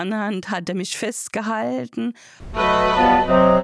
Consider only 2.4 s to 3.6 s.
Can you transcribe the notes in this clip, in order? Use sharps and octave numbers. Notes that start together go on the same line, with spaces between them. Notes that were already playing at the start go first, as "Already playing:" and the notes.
F#3 A3 B4 D#5
F3 G3 B3 A5
C3 F#3 C4 D#5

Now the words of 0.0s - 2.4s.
anderen Hand hat er mich festgehalten.